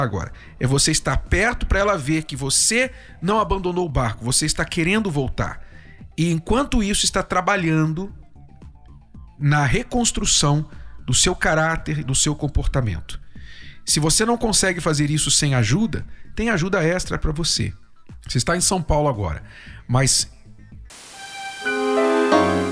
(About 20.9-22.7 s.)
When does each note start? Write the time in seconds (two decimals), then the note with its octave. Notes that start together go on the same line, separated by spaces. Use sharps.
21.11 G5
21.65 C4 G#4 F#6 D7
21.97 E4 D5 E5 A5
22.32 F#2 D#4 E4 C#5 F5 G5 C6